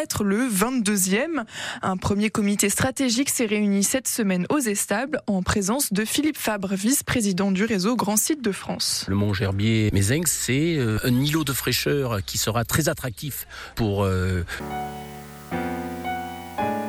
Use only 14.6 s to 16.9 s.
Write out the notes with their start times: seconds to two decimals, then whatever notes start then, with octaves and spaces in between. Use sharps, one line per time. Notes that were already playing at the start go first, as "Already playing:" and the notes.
Already playing: D2 D3 F#3
14.70 F#5
15.51 F2 F3 B3
16.04 F#5
16.58 A2 G#3 D4 G#5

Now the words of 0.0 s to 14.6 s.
être le 22e. Un premier comité stratégique s'est réuni cette semaine aux Estables en présence de Philippe Fabre, vice-président du réseau Grand Site de France. Le Mont Gerbier Mézin, c'est un îlot de fraîcheur qui sera très attractif pour euh,